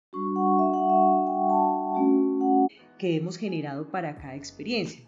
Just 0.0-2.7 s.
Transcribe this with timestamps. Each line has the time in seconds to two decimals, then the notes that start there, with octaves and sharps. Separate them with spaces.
0.13 G3 D4 F#4 C#6
0.36 F#5
0.59 E5
0.74 F#5
0.89 E5
1.27 G5
1.50 A5
1.95 A3 C#4 F#4
2.41 F#5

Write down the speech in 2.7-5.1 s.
que hemos generado para cada experiencia.